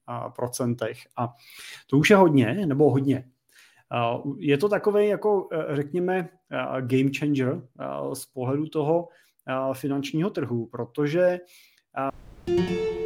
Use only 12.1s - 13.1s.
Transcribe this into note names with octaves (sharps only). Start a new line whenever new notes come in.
F4
F#3
A4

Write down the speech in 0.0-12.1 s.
procentech a to už je hodně, nebo hodně. Je to takový, jako řekněme, game changer z pohledu toho finančního trhu, protože